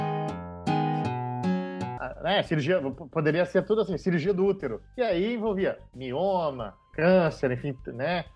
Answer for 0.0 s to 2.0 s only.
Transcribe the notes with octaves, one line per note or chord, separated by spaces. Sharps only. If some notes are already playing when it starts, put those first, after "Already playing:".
Already playing: D#3 G#3 B3 D#4
F2
D#3 G#3 B3 D#4
B2
F#3 C#4
B2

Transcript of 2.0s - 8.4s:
né, cirurgia poderia ser tudo assim, cirurgia do útero. E aí envolvia mioma, câncer, enfim, né?